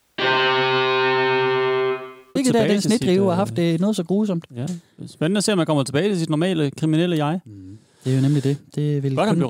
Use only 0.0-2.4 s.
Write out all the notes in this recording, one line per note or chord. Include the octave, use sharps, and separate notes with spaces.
G4 C5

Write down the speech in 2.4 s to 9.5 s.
ligget der den snedrive og øh, haft det noget så grusomt. ja. Spændende at se, om man kommer tilbage til sit normale kriminelle jeg. Det er jo nemlig det. Det vil Godt, han kun blev